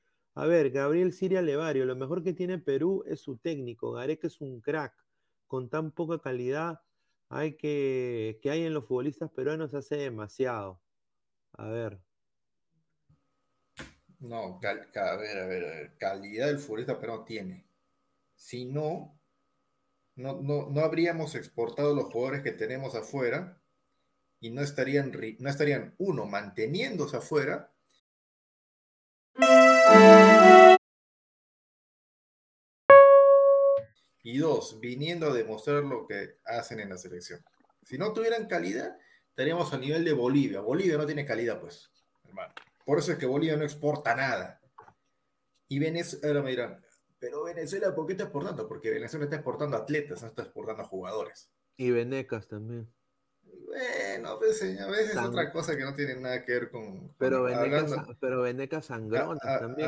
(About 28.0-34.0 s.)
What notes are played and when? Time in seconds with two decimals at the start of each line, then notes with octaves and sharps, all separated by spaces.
29.42 C4 E5
29.88 G3 A3 E4 A4
30.42 F#4
32.90 C#5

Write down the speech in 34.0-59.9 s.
y dos, viniendo a demostrar lo que hacen en la selección. Si no tuvieran calidad, estaríamos a nivel de Bolivia. Bolivia no tiene calidad, pues, hermano. Por eso es que Bolivia no exporta nada. Y Venezuela, me dirán, pero Venezuela, ¿por qué está exportando? Porque Venezuela está exportando atletas, no está exportando jugadores. Y Venecas también. Bueno, pues, señor, a veces es Tan- otra cosa que no tiene nada que ver con. Pero con- Venecas, hablando, pero Venecas sangronas a- a- también.